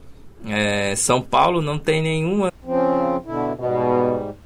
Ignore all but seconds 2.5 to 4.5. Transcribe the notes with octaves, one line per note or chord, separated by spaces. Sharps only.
C#3 F3 C4
B2 D3 E4
G#2 B2 G3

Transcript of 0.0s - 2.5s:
É, São Paulo não tem nenhuma,